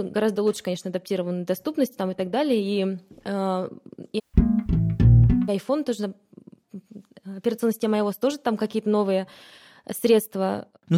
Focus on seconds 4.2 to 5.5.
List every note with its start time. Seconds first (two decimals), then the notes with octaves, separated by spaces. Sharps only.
4.37 G#3 A#3
4.69 A1 E3
5.00 A#1 D#3
5.30 F#3 B3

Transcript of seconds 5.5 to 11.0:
iPhone тоже, операционная система iOS тоже там какие-то новые средства. Ну,